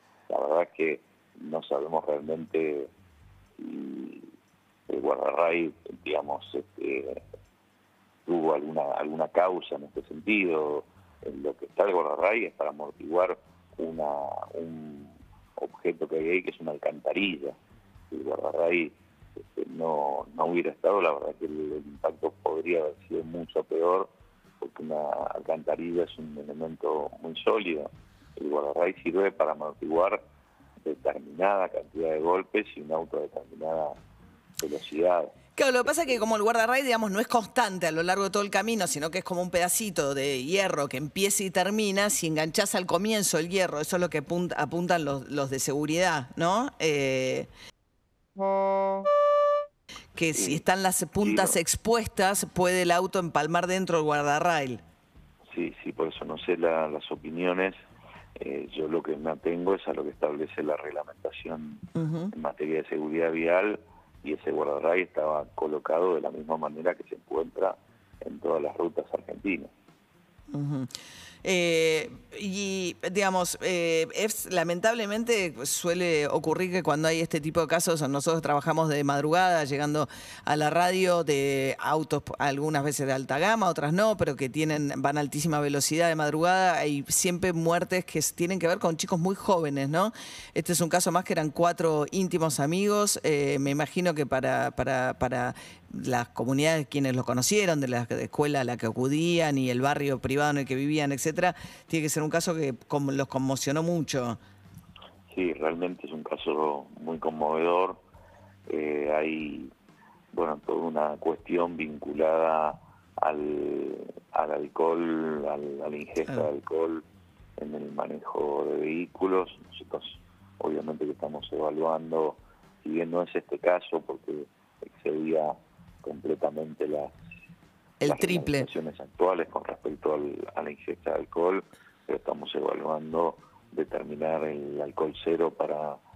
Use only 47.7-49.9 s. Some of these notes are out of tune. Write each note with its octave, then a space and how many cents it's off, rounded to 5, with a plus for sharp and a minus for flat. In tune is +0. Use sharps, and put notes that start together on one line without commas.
G3 -15
D5 -15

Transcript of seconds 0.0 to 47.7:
la verdad es que no sabemos realmente el guardarray, digamos, este, tuvo alguna alguna causa en este sentido. En lo que está el guardarray es para amortiguar una, un objeto que hay ahí que es una alcantarilla. Si el guardarray este, no, no hubiera estado, la verdad que el, el impacto podría haber sido mucho peor, porque una alcantarilla es un elemento muy sólido. El guardarray sirve para amortiguar determinada cantidad de golpes y un auto a determinada velocidad. Claro, lo que pasa es que como el guardarray, digamos, no es constante a lo largo de todo el camino, sino que es como un pedacito de hierro que empieza y termina, si enganchás al comienzo el hierro, eso es lo que apuntan los, de seguridad, ¿no? Eh,